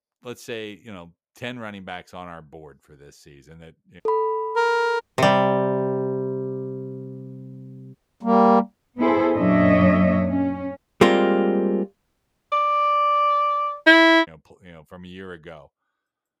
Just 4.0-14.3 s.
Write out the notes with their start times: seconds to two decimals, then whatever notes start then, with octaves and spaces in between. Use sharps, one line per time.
4.05 A4 B5
4.56 A#4
5.18 C3 G3
8.23 G3 A#3
8.99 B3 E4 G#4 A4 C5
9.36 F#2 A#2 D4 C#5 D#5 E5
10.27 C#4
11.01 G3 G#3 A#3 C4 F4
12.52 D5
13.87 E4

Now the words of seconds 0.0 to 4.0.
let's say you know 10 running backs on our board for this season that you